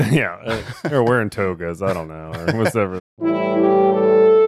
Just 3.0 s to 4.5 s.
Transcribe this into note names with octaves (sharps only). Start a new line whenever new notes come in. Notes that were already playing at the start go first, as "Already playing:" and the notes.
A2 E3 G3 E4
G4
A4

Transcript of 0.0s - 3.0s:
yeah, uh, they're wearing togas. I don't know, or whatever.